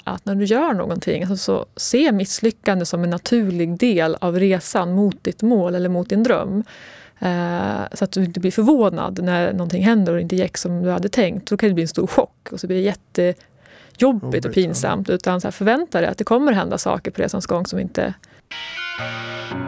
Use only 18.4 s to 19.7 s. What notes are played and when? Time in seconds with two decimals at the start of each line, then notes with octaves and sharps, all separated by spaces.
18.52 E4 A#4 D7 F#7
18.76 F4 F6 F#6 C#7
18.99 F2 A#2 G3 C#5 D#5 G5
19.51 G#1 F#2 B2 C#4